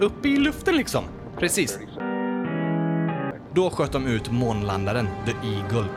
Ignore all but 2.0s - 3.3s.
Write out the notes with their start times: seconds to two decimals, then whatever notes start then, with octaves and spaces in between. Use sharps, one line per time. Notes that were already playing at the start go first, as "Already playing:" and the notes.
Already playing: G3 B3 A#4
2.45 E3 G#3 C#4
3.08 C#3 G3 C#4 G#4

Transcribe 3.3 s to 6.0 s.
Då sköt de ut månlandaren, The Eagle.